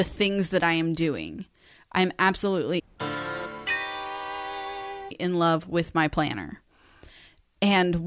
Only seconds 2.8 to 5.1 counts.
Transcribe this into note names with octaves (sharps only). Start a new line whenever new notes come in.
A2 D3 F3 F6
D#4 G4 B4 C#5 A#6 B6 D#7 F#7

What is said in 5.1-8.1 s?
in love with my planner and